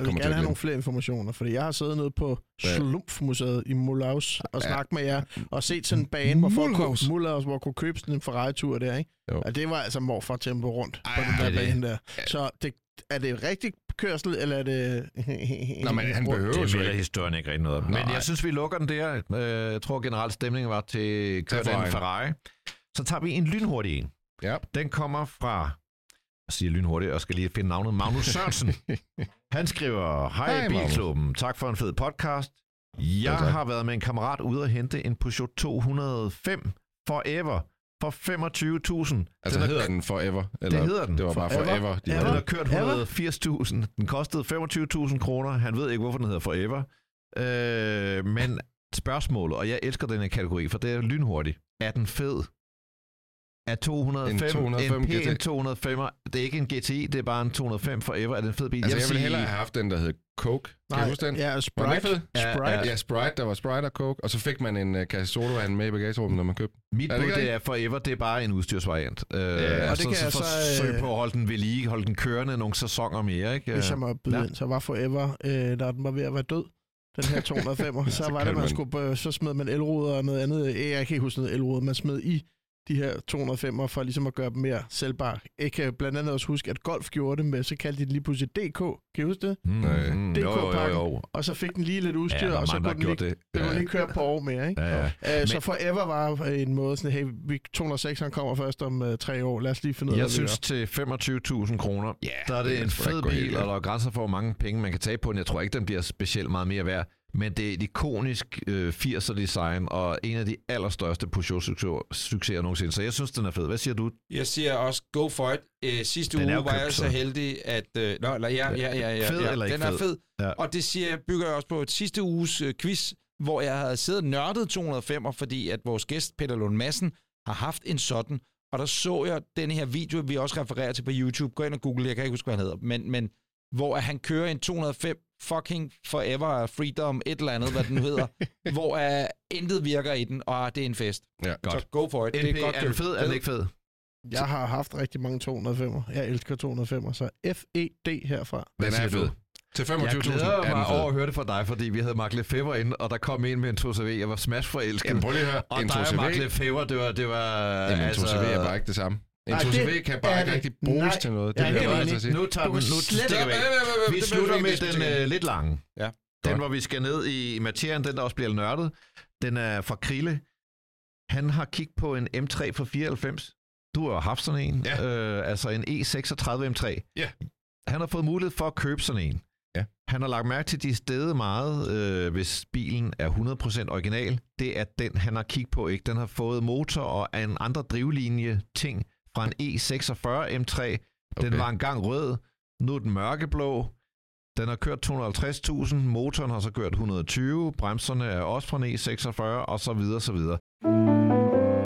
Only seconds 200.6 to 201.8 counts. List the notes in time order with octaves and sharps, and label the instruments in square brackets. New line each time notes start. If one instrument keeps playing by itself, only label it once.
[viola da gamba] A2 [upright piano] E4
[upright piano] D4
B3
[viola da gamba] G2 [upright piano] C4